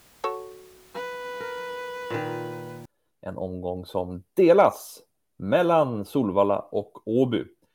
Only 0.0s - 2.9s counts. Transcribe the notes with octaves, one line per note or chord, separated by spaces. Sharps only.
F#4 A4 C#5
B4
A#4
A#2 D#3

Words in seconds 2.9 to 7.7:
En omgång som delas mellan Solvalla och Åby.